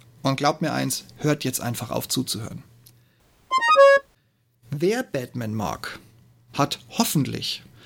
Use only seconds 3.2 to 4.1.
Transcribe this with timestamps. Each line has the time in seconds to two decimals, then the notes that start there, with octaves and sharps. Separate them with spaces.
3.52 C6
3.61 A#5
3.69 D#6
3.78 C#5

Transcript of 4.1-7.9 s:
Wer Batman mag, hat hoffentlich